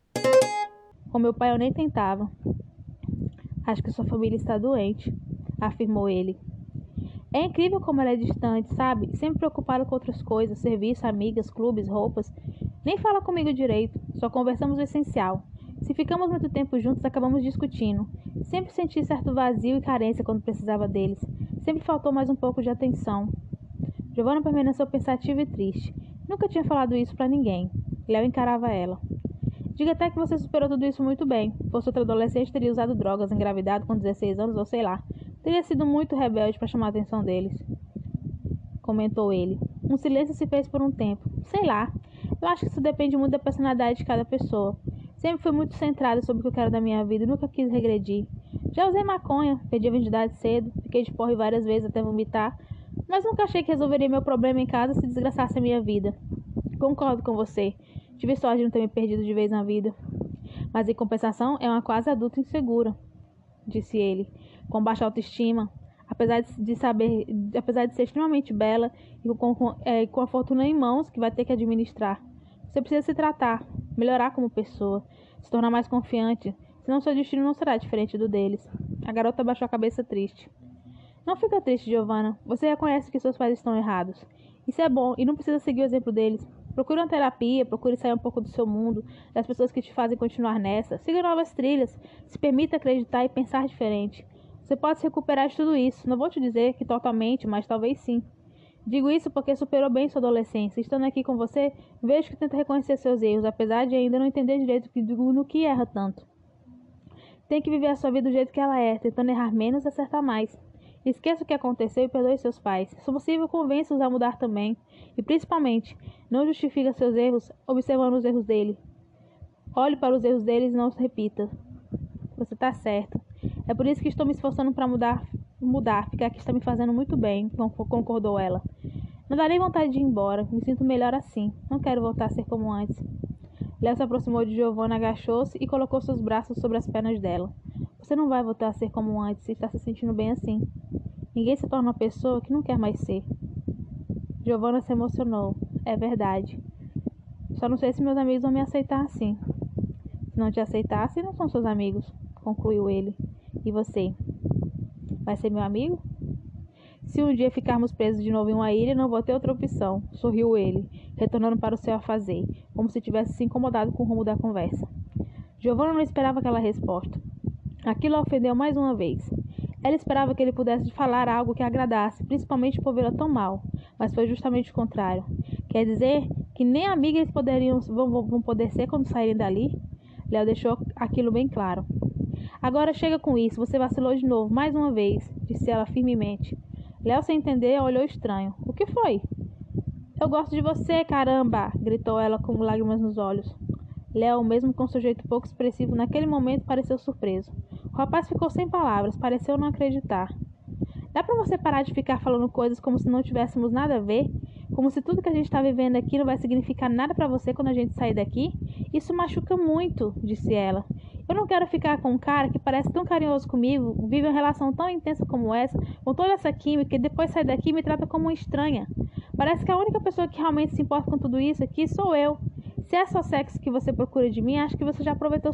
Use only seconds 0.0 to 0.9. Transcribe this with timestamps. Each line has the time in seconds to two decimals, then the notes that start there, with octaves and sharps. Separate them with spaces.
0.16 G#4
0.24 C4
0.33 C5
0.41 G#4